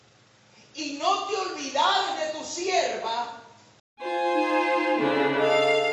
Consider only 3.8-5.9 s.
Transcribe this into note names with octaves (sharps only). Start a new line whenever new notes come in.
F4 C5 G#5
D#4
C#3 D4 E4 A4
A4 D#5 F5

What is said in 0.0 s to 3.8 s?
y no te olvidares de tu sierva,